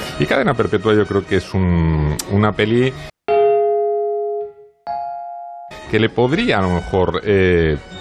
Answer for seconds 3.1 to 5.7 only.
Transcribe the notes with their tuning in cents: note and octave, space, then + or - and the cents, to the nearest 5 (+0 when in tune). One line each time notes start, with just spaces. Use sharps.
G#4 +0 F5 -25
F5 +0 G#5 +0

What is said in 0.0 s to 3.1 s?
Y Cadena Perpetua yo creo que es un- una peli